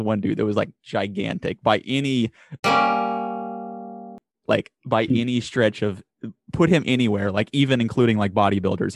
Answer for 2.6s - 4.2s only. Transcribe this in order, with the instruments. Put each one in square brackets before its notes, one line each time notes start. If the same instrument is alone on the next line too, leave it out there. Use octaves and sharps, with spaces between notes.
[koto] G3 A#3 C#4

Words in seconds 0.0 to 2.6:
one dude that was like gigantic by any